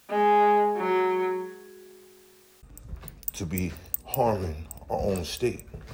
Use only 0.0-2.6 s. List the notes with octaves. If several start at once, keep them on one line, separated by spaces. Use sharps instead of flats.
G#3
F#3